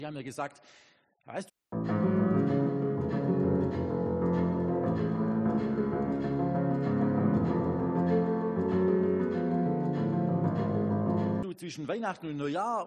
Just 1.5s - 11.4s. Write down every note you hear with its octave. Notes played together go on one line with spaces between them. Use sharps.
A1
G#2
F#3
A1
C#3
C#3
C#3
G#3
F1
C#3
F#3
F1
F1
F1
F1
F1
F2
F1
F2
F3
A1
G#3
A2
A2
C#2
G#3
G#3
C#2
C#3
C#3
F3
C#3
B3
G#2
G#2
A1
F1
F2
F2
F2
F3
A3
A3
A3
F#2
F#2
G#3
G#3
B3
F3
F3
D3
F3
A2
F3
A1
G#1
G#1
G#3
G#1
F2